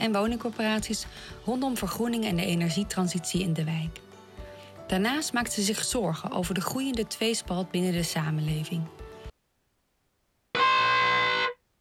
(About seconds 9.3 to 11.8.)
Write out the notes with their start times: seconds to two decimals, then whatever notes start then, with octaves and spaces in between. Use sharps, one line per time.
10.55 B4 C6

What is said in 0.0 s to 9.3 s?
en woningcorporaties rondom vergroening en de energietransitie in de wijk. Daarnaast maakt ze zich zorgen over de groeiende tweespalt binnen de samenleving.